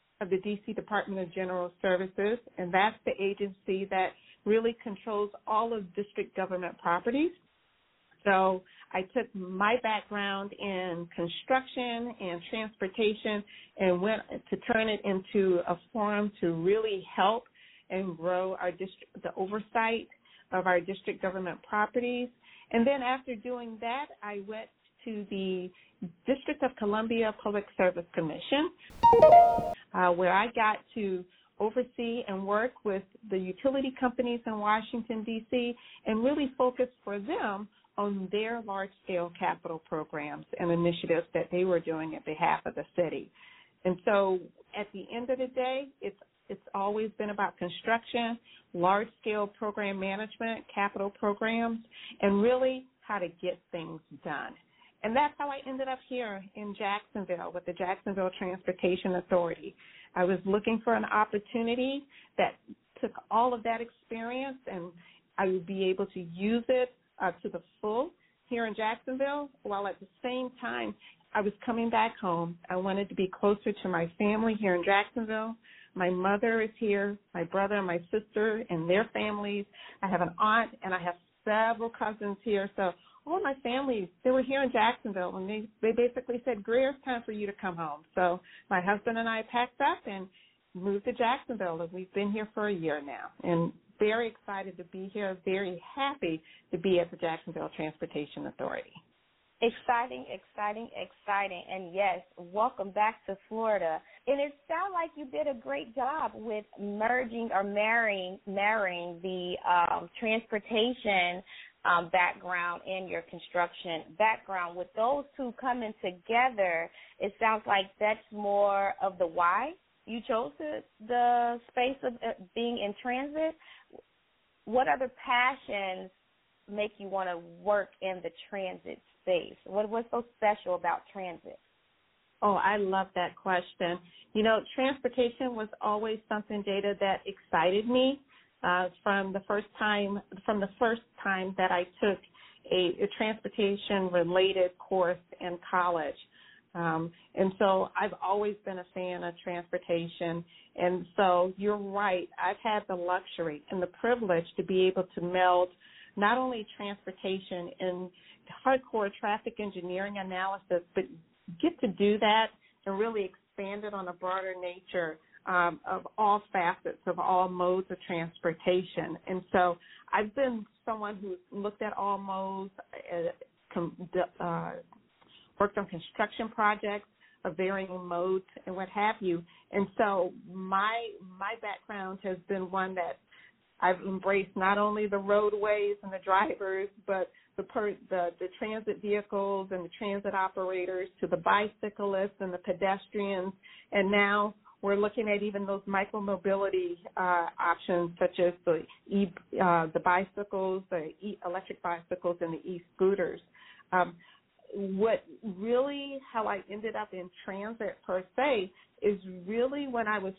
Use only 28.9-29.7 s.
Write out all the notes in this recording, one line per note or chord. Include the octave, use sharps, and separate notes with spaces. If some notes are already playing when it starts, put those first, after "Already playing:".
A#5
A#4
D#5
F5